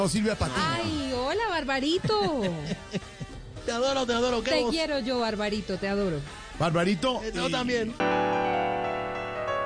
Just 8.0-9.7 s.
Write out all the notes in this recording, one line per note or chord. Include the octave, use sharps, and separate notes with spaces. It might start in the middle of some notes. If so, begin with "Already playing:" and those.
Already playing: A2 F#3 B3 D4 G5
G#5
G5
F#5
F5
E5
E5
D#5
C#5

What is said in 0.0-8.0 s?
No, Silvia Patiño. Ay, hola, Barbarito. Te adoro, te adoro. ¿Qué Te quiero yo, Barbarito, te adoro. Barbarito, Eh, yo también.